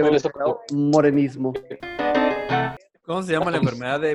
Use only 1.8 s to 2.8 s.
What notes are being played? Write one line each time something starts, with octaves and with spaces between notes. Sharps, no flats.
F4
G#3 B3 D4
C4 D4 D#4 A4
G#4
C3 E3 A3 A4 F#5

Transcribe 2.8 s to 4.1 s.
¿Cómo se llama la enfermedad de